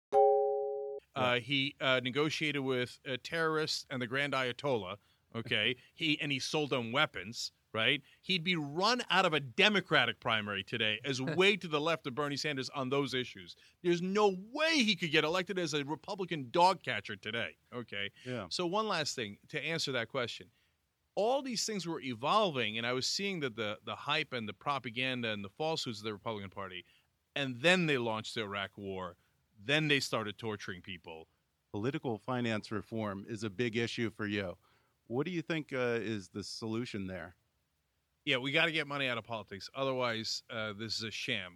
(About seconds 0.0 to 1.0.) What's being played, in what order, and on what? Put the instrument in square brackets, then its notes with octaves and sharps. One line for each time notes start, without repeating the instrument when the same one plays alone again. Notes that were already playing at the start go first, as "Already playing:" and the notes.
[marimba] G#4 C#5 G5